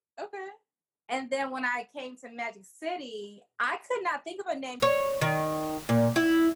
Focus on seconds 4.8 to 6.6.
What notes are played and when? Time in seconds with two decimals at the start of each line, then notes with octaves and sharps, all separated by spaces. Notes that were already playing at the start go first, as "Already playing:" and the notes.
4.82 C#5
5.21 D#3
5.89 A#2
6.16 E4